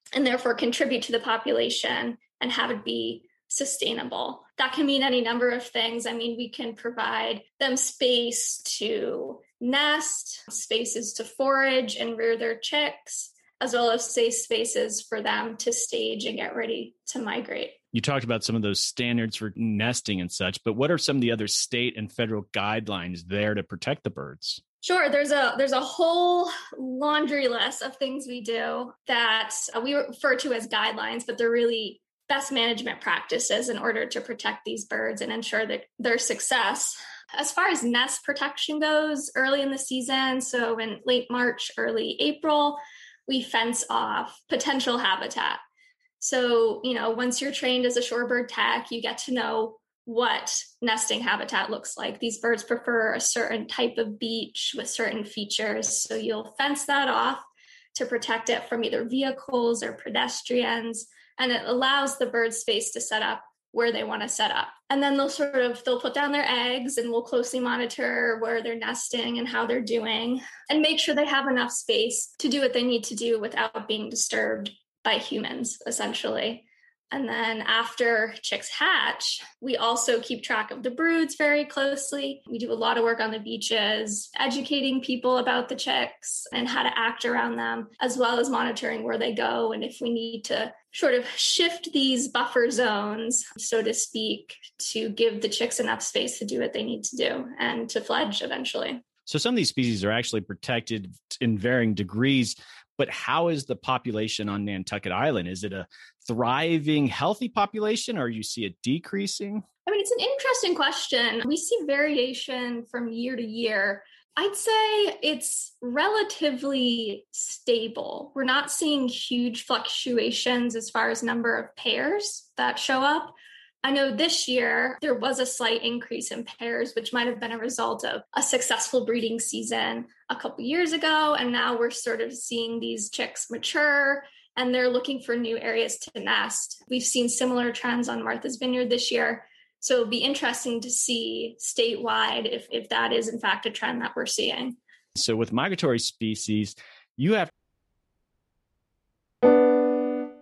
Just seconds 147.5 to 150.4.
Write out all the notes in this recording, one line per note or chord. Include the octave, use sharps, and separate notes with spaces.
B3 D4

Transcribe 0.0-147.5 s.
and therefore contribute to the population and have it be sustainable. That can mean any number of things. I mean, we can provide them space to nest, spaces to forage and rear their chicks, as well as safe spaces for them to stage and get ready to migrate. You talked about some of those standards for nesting and such, but what are some of the other state and federal guidelines there to protect the birds? Sure, there's a there's a whole laundry list of things we do that uh, we refer to as guidelines, but they're really best management practices in order to protect these birds and ensure that their success. As far as nest protection goes, early in the season, so in late March, early April, we fence off potential habitat. So, you know, once you're trained as a shorebird tech, you get to know what nesting habitat looks like. These birds prefer a certain type of beach with certain features. So you'll fence that off to protect it from either vehicles or pedestrians. And it allows the bird space to set up where they want to set up. And then they'll sort of they'll put down their eggs and we'll closely monitor where they're nesting and how they're doing and make sure they have enough space to do what they need to do without being disturbed by humans essentially. And then after chicks hatch, we also keep track of the broods very closely. We do a lot of work on the beaches, educating people about the chicks and how to act around them, as well as monitoring where they go and if we need to sort of shift these buffer zones, so to speak, to give the chicks enough space to do what they need to do and to fledge eventually. So some of these species are actually protected in varying degrees, but how is the population on Nantucket Island? Is it a thriving, healthy population, or you see it decreasing? I mean, it's an interesting question. We see variation from year to year. I'd say it's relatively stable. We're not seeing huge fluctuations as far as number of pairs that show up. I know this year there was a slight increase in pairs, which might have been a result of a successful breeding season a couple years ago. And now we're sort of seeing these chicks mature and they're looking for new areas to nest. We've seen similar trends on Martha's Vineyard this year. So it'll be interesting to see statewide if, if that is in fact a trend that we're seeing. So with migratory species, you have